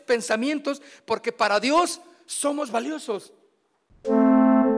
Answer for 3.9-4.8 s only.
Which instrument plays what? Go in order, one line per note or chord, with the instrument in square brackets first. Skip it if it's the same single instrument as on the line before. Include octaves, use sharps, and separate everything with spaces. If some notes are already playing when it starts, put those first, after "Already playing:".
[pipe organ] A3 C4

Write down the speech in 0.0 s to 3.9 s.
pensamientos, porque para Dios somos valiosos.